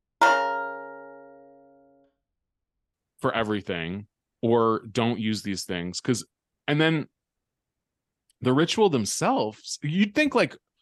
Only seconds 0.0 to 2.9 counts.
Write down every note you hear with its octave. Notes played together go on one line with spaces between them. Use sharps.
C#3 A#4